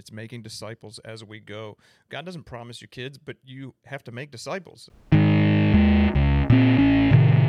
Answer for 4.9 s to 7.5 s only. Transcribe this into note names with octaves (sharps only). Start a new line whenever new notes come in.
G#2 D#3
D#2 G#3
C#2
A#2 C4
A1 C#4
A2 C3 D#3